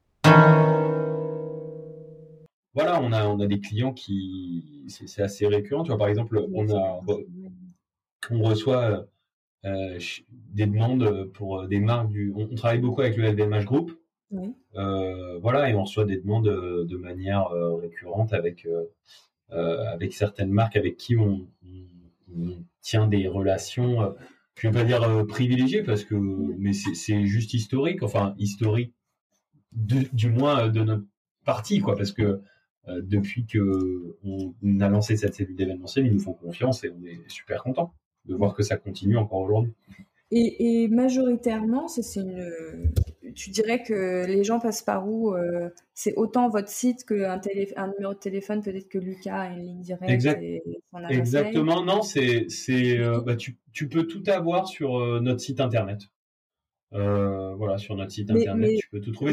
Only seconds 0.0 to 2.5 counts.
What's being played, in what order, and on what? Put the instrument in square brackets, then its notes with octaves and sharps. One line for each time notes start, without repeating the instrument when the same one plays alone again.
[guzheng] D#3 E3 C#4 E4 A4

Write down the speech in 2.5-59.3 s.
voilà, on a, on a des clients qui. C'est assez récurrent. Tu vois, par exemple, on, a, on reçoit euh, des demandes pour euh, des marques du. On, travaille beaucoup avec le LVMH Group. Euh, voilà, et on reçoit des demandes de manière récurrente avec avec certaines marques avec qui on, tient des relations. je vais pas dire privilégiées parce que, mais c'est juste historique. Enfin, historique du moins de notre partie, quoi, parce que depuis que on, a lancé cette cellule d'événementiel, ils nous font confiance et on est super contents de voir que ça continue encore aujourd'hui. Et, majoritairement, c'est une. Tu dirais que les gens passent par où euh, C'est autant votre site qu'un un numéro de téléphone, peut-être que Lucas a une ligne directe. Exact. Exactement. Non, c'est c'est euh, bah, tu, tu peux tout avoir sur euh, notre site internet. voilà, sur notre site internet, tu peux tout trouver.